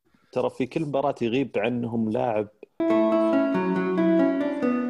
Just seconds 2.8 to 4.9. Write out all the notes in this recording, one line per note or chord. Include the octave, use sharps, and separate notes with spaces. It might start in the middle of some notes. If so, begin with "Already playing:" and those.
Already playing: E4
A3
E4
C#4
F#3
F#3
E4
C#4
D4
B3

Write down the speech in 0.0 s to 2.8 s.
ترى في كل مباراة يغيب عنهم لاعب